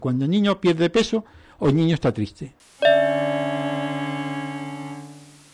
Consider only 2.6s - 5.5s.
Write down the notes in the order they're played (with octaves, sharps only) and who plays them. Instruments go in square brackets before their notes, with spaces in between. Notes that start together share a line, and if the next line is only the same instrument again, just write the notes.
[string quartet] D3 C#4 [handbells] D5 E5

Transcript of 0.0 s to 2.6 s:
Cuando el niño pierde peso o el niño está triste.